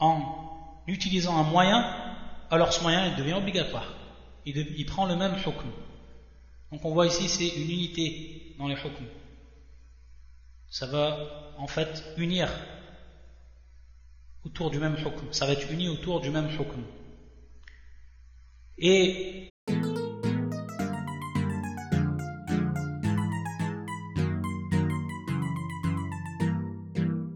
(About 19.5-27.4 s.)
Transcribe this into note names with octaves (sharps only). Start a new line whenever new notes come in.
A2 E3 G#3 B3 A4
A4
A#4
A2 E3 G#3 B3 A#4
D#5
E5
F#2 D3 G3 A#3 F5
A#5
B5
C6
F#2 D3 G3 A#3 B5
A5
G#5
F#5
F2 D3 F3 G#3 F5
F5
F2 D3 F3 G#3 F#5
F5
G#2 E3 G#3 A5
B5
A#5
G#5
G#2 E3 G#3 A5
B5
F#2 D#3 F#3 A#3
C6
F#2 D#3 F#3 A#3 A#5
C6
B5
F#2 C#3 E3 C6
B5
C6
B5
F#2 C#3 E3 C6
B5
A5
A5
G2 E3 G3 A#3 A#5
G2 E3 G3 A#3